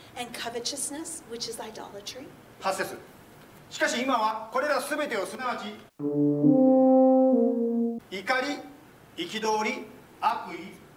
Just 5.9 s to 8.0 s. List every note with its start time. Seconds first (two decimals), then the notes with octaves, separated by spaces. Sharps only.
6.01 D3
6.45 C4
7.33 A#3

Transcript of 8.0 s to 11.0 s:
怒り憤り悪意